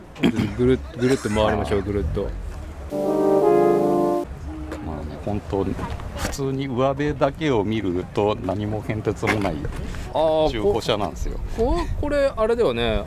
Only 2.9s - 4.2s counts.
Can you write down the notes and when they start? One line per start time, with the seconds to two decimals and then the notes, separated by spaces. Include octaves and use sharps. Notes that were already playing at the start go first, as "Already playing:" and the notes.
Already playing: D2 D3 G3
3.04 D#4 G4
3.42 F2 D3 G3 F4 G#4
3.79 D4 F4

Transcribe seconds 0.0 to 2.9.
ぐるっぐるっと回りましょうぐるっと